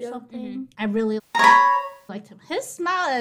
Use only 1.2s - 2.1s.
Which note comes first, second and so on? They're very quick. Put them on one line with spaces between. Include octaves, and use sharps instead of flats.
A#5 C#5 B5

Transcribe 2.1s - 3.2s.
liked him. His smile